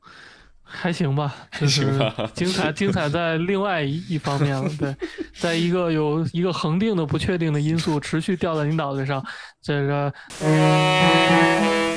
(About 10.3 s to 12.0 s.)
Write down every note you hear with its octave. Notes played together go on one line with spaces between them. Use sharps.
D#3 F#3
E3
E3 F#3
E3 G#3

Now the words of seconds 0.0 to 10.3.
还行吧，就是行吧精彩，精彩在另外一一方面了。对，在一个有一个恒定的不确定的因素持续掉在你脑袋上，这个